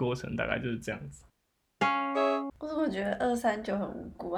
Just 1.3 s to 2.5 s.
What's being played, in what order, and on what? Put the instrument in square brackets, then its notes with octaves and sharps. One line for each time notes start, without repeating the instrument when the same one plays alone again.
[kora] C#4 F5
[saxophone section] G#4 C#5 E5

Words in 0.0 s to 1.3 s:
过程大概就是这样子。